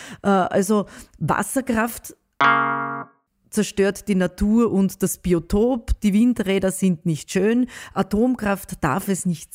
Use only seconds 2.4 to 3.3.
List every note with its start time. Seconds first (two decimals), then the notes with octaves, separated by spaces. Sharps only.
2.41 C#3 A#3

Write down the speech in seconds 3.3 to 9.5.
zerstört die Natur und das Biotop, die Windräder sind nicht schön, Atomkraft darf es nicht